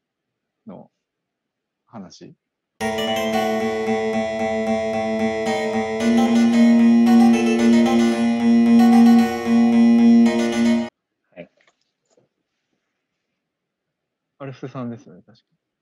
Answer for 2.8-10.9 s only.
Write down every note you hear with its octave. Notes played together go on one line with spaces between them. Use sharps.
A2 A#4
D5
A2
C5
A2 F#4
A2
A2
A2
A2
A2
A2
A2
A2 D#4
A2
A#2 D4
C4
A#2
D4
A#2 D#4
A#2
A#2 F#4
G4
A#2 A4
A4
A#2 D4
D#4
A#2 C4
D4
A#2
A#2
A#2
F#4
A#2 G4
F#4
A#2 F#4
A#2
A#2
A#2
A#2 D#4
D4
A#2 D4
D#4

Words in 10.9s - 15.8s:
はい。あれ、布施さんですよね、確か。